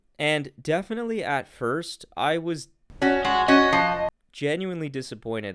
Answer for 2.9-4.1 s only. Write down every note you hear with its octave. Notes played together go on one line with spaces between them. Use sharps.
C#4 F#4
G#3 F#4
C#4 F#4 D#5
F3